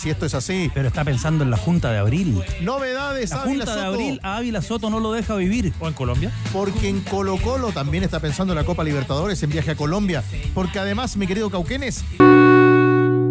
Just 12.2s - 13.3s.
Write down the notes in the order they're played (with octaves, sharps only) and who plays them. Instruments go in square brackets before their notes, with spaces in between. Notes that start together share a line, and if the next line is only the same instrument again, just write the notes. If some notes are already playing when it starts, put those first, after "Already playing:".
Already playing: [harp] B2 G3 D4 [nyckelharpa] F#4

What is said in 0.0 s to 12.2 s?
si esto es así. Pero está pensando en la Junta de Abril. Novedades, La Ávila Junta de Soto, Abril a Ávila Soto no lo deja vivir. ¿O en Colombia? Porque en Colo Colo también está pensando en la Copa Libertadores en viaje a Colombia. Porque además, mi querido Cauquenes,